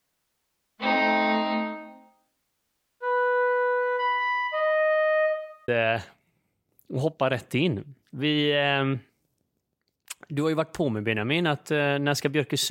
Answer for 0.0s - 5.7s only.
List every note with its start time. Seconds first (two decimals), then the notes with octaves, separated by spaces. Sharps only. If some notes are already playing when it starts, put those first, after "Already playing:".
0.80 A3 C4 D#4
3.02 B4
3.98 B5
4.53 D#5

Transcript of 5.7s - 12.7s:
eh, och hoppa rätt in. Vi... Eh, du har ju varit på med Benjamin att eh, när ska Björkes